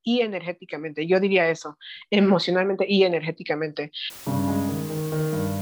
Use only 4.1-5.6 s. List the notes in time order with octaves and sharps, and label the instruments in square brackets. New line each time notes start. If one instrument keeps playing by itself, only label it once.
[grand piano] G2 [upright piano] C#3
[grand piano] G#3
D#3
D#3
D#3
G2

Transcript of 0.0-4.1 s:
y energéticamente. Yo diría eso, emocionalmente y energéticamente.